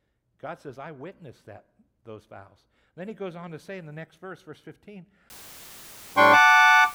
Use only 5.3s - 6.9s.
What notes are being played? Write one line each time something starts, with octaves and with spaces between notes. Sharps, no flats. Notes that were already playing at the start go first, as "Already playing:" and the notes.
A2 G3 D4 G5 C6 C#6
F#5 A5 D6